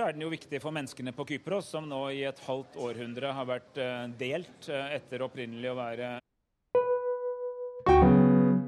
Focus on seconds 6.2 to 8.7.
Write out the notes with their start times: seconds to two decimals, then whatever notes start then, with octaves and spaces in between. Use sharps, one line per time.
6.75 B4
7.86 D2 F#4 G5 C#6
8.02 C#3 F#3 B3